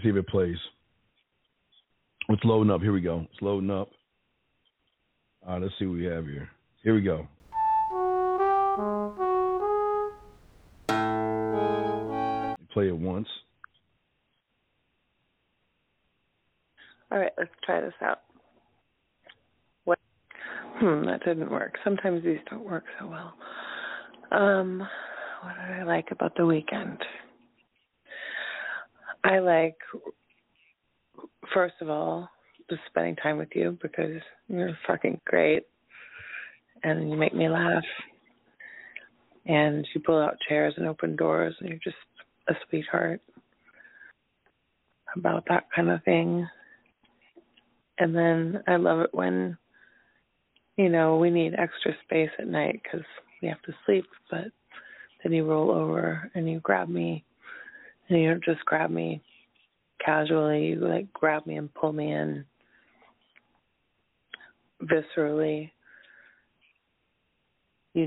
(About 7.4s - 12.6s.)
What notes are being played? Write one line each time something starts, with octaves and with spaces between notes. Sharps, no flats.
A5
F#4
G4
G#3
F#4
G#4
A2
G#3 G#5
C#4 G5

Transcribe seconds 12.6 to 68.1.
Play it once. All right, let's try this out. What? Hmm, that didn't work. Sometimes these don't work so well. Um, what did I like about the weekend? I like, first of all, just spending time with you because you're fucking great, and you make me laugh, and you pull out chairs and open doors, and you're just a sweetheart about that kind of thing. And then I love it when, you know, we need extra space at night because we have to sleep. But then you roll over and you grab me, and you don't just grab me casually. You like grab me and pull me in viscerally. You